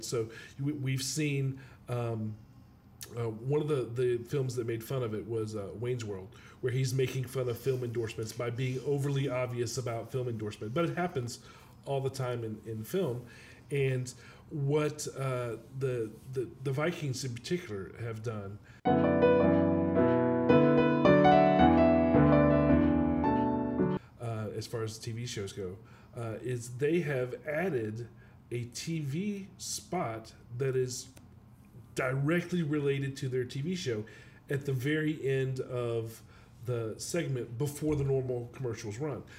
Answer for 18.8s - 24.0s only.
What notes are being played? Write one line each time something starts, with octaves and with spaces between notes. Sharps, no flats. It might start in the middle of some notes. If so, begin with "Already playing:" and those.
F#2 D3 B3 E4 F#5
D5
B4
F#2 E3 B3 E4 D5
B2 B3 E4
D3 B3 E4 B4
B4
D3 F#3 D4 D5
F#5
E5
E2 E3 D4 F#5
E5
D2 D3 B3 D4
D5
E5
E2 E3 D4
B2 A3 D4 A5
D3 F#3 D4